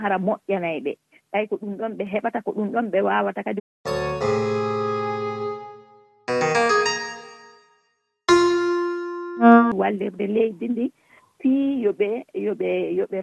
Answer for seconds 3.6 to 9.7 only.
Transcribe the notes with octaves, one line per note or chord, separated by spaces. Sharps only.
D2 F#3 C#5 A5 D#6
A2 C3 G#4
B2
D#3
A#3
G#4
A#5
F4
A#3